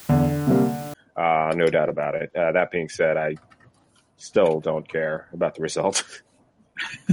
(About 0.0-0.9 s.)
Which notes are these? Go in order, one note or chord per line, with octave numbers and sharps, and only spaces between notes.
E2 D3
C3 G3 A#3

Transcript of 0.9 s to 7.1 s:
Uh, no doubt about it. Uh, that being said, I still don't care about the result.